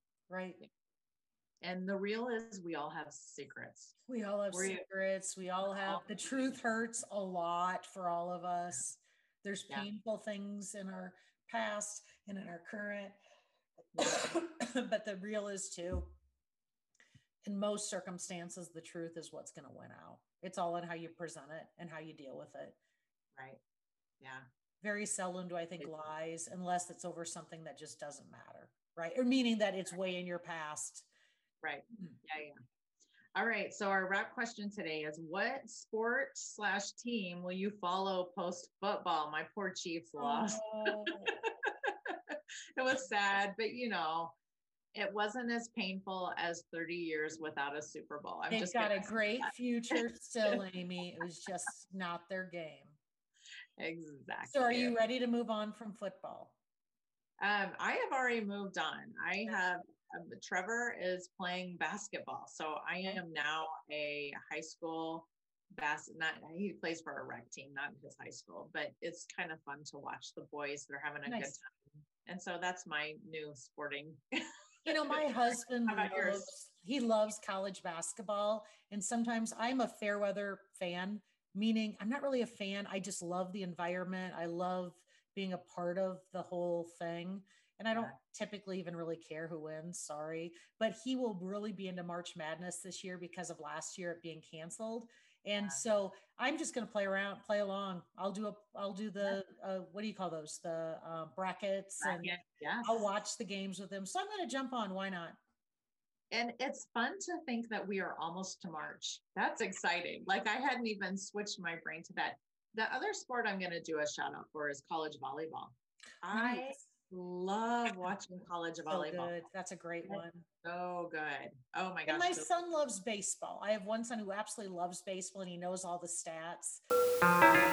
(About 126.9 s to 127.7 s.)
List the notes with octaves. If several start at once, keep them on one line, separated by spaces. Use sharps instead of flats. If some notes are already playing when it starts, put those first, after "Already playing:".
B4
F3
E4 C#5 A#5
F4